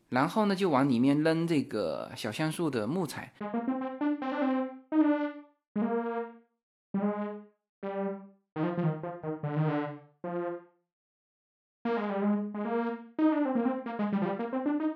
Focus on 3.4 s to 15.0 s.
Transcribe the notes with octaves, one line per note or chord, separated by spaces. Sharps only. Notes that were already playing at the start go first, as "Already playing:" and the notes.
G#3
A#3
C4
C4
D4
C4
D4
C4
D#4
D4
G#3
A#3
G3
G#3
G3
D#3
F3
F3
D#3
F3
D#3
D3
D#3
D3
F3
A#3
G#3
G3
G#3
G#3
A#3
D#4
D4
C4
A#3
C4
A#3
G#3
G3
F3
G3
A#3
C4
D4
D#4